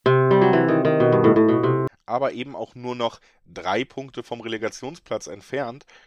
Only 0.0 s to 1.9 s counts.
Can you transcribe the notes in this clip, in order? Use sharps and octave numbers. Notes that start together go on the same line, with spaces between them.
C3
G3
F#3
E3
D#3
D#3
B2
G2
A2
A2
B2
C3